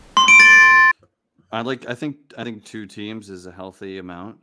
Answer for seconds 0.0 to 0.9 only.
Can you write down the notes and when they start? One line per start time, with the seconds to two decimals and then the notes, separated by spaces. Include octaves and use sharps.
0.17 C6
0.28 D7
0.40 A6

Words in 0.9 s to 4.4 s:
I like. I think. I think two teams is a healthy amount.